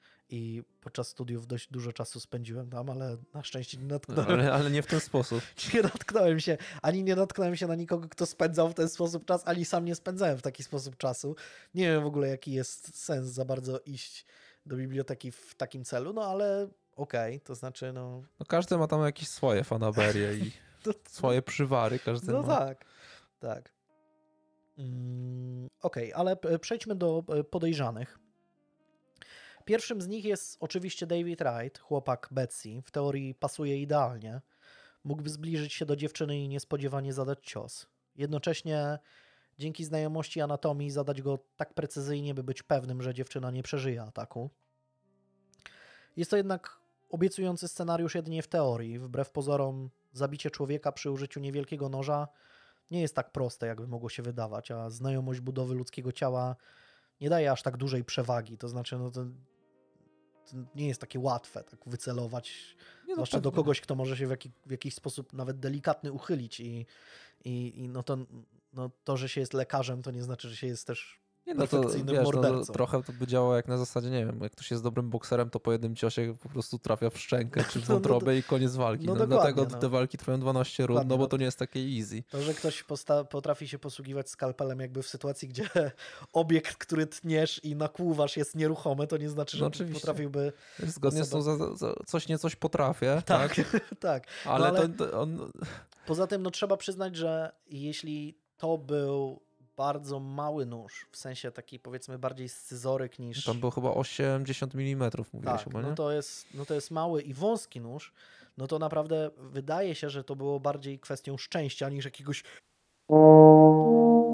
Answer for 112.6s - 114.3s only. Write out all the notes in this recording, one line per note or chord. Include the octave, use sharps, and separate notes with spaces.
D#3
A#3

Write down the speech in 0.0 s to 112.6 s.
i podczas studiów dość dużo czasu spędziłem tam, ale na szczęście nie natknąłem, Ale, ale nie w ten sposób. nie natknąłem się, ani nie natknąłem się na nikogo, kto spędzał w ten sposób czas, ani sam nie spędzałem w taki sposób czasu. Nie wiem w ogóle, jaki jest sens za bardzo iść do biblioteki w takim celu, no ale okej, to znaczy, no, No każdy ma tam jakieś swoje fanaberie i to, swoje przywary. Każdy no ma. tak, tak. Mm, okej, ale p- przejdźmy do e, podejrzanych. Pierwszym z nich jest oczywiście David Wright, chłopak Betsy. W teorii pasuje idealnie. Mógłby zbliżyć się do dziewczyny i niespodziewanie zadać cios. Jednocześnie dzięki znajomości anatomii zadać go tak precyzyjnie, by być pewnym, że dziewczyna nie przeżyje ataku. Jest to jednak obiecujący scenariusz jedynie w teorii. Wbrew pozorom, zabicie człowieka przy użyciu niewielkiego noża nie jest tak proste, jakby mogło się wydawać, a znajomość budowy ludzkiego ciała nie daje aż tak dużej przewagi. To znaczy, no to, nie jest takie łatwe tak wycelować, Nie, no zwłaszcza do pewnie. kogoś, kto może się w, jaki, w jakiś sposób nawet delikatny uchylić i, i, i no, to, no to, że się jest lekarzem, to nie znaczy, że się jest też Nie, no to, wiesz, no, trochę to by działało jak na zasadzie, nie wiem, jak ktoś jest dobrym bokserem, to po jednym ciosie po prostu trafia w szczękę czy w No, no, wątrobę i koniec walki. no No, dlatego no. te walki trwają 12 rund, no bo no. to nie jest takie easy. To, że ktoś potrafi się posługiwać skalpelem jakby w sytuacji, gdzie obiekt, który tniesz i nakłuwasz jest nieruchomy, to nie znaczy, że No oczywiście. potrafiłby... Zgodnie z tą Osoba- za, za, coś nie coś potrafię, tak? Tak, tak. Ale, No, ale- To, to on, Poza tym, no trzeba przyznać, że jeśli to był bardzo mały nóż, w sensie taki powiedzmy bardziej scyzoryk niż... tam było chyba 80 mm, mówiłeś tak, chyba, nie? no to, jest, no to jest mały i wąski nóż, no to naprawdę wydaje się, że to było bardziej kwestią szczęścia niż jakiegoś